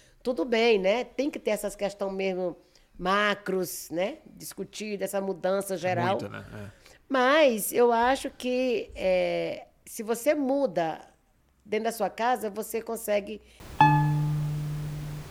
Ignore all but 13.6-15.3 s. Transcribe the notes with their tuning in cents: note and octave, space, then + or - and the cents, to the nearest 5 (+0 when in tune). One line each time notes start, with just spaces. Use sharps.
D3 +30 A5 -40